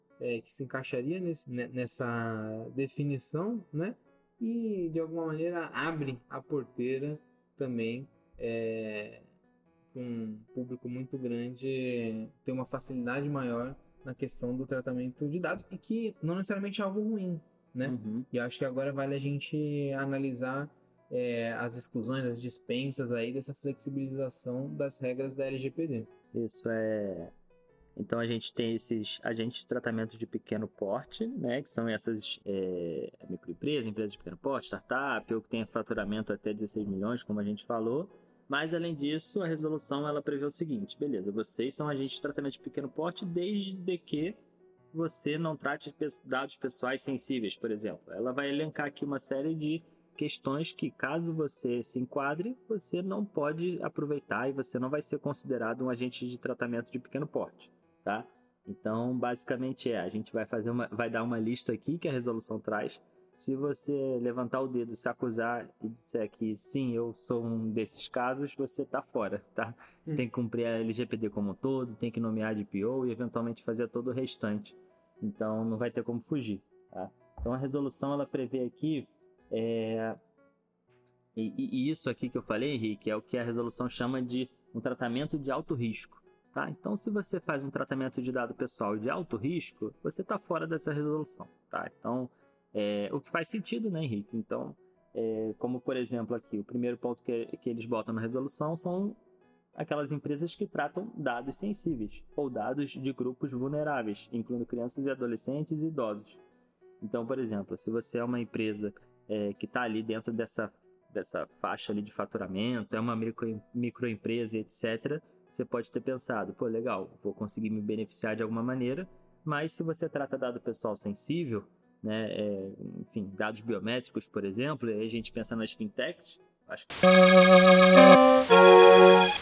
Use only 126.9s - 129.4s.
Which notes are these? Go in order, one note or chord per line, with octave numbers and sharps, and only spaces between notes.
F#3 C#5 D#6
C4 D5
F#3 A#4 G#5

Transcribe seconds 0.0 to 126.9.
é, que se encaixaria nesse, nessa definição, né? E de alguma maneira abre a porteira também é, um público muito grande ter uma facilidade maior na questão do tratamento de dados e que não necessariamente é algo ruim, né? Uhum. E acho que agora vale a gente analisar é, as exclusões, as dispensas aí dessa flexibilização das regras da LGPD. Isso é. Então a gente tem esses agentes de tratamento de pequeno porte, né, que são essas é, microempresas, empresas de pequeno porte, startup, ou que tem faturamento até 16 milhões, como a gente falou. Mas além disso, a resolução ela prevê o seguinte: beleza, vocês são agentes de tratamento de pequeno porte desde que você não trate dados pessoais sensíveis, por exemplo. Ela vai elencar aqui uma série de questões que, caso você se enquadre, você não pode aproveitar e você não vai ser considerado um agente de tratamento de pequeno porte, tá? Então, basicamente é, a gente vai fazer uma, vai dar uma lista aqui que a resolução traz. Se você levantar o dedo, se acusar e disser que sim, eu sou um desses casos, você tá fora, tá? Você tem que cumprir a LGPD como um todo, tem que nomear DPO e eventualmente fazer todo o restante. Então, não vai ter como fugir, tá? Então, a resolução ela prevê aqui é... E, e, isso aqui que eu falei, Henrique, é o que a resolução chama de um tratamento de alto risco. Tá? Então, se você faz um tratamento de dado pessoal de alto risco, você está fora dessa resolução. Tá? Então, é, o que faz sentido, né, Henrique? Então, é, como por exemplo aqui, o primeiro ponto que, que eles botam na resolução são aquelas empresas que tratam dados sensíveis ou dados de grupos vulneráveis, incluindo crianças e adolescentes e idosos. Então, por exemplo, se você é uma empresa é, que está ali dentro dessa, dessa faixa ali de faturamento, é uma micro, microempresa, etc., você pode ter pensado, pô, legal, vou conseguir me beneficiar de alguma maneira, mas se você trata dado pessoal sensível, né, é, enfim, dados biométricos, por exemplo, aí a gente pensa nas fintechs, acho que